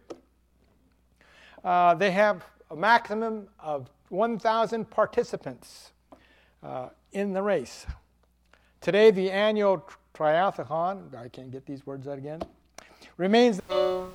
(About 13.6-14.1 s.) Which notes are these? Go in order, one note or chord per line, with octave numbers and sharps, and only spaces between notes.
F#3 D5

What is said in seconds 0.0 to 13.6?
Uh, they have a maximum of 1,000 participants in the race. Today, the annual triathlon, I can't get these words out again, remains